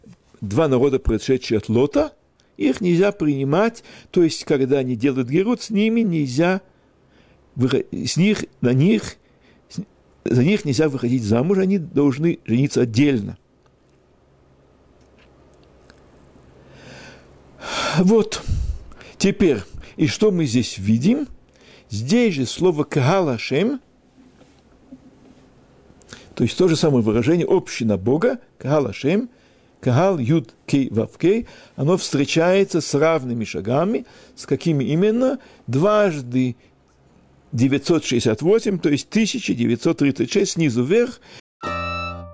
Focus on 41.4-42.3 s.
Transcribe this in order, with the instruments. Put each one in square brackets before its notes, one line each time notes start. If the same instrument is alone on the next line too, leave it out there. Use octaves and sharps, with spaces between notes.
[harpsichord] F2 C4 D#5 [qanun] D5 A#5 [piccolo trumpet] E6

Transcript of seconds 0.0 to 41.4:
два народа, происшедшие от Лота– их нельзя принимать, то есть, когда они делают герут, с ними нельзя, с них, на них, за них нельзя выходить замуж, они должны жениться отдельно. Вот, теперь, и что мы здесь видим? Здесь же слово «кагалашем», то есть то же самое выражение «община Бога», «кагалашем», Кагал Юд Кей Вав Кей, оно встречается с равными шагами, с какими именно? Дважды 968, то есть 1936 снизу вверх.